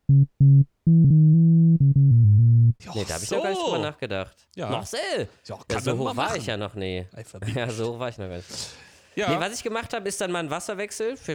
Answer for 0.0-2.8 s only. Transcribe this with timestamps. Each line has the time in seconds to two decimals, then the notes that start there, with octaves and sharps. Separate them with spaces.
0.09 C#3
0.40 C#3
0.87 E3
1.04 C#3
1.10 D#3
1.34 E3
1.80 C#3
1.96 C#3
2.11 A#2
2.24 G#2
2.38 A#2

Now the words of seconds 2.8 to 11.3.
Ja, nee, da habe ich noch gar nicht so. drüber nachgedacht. Ja. Marcel! Ja, Ja, so hoch war machen. ich ja noch nie. Ja, so hoch war ich noch gar nicht. Ja, Nee, was ich gemacht habe, ist dann mal ein Wasserwechsel.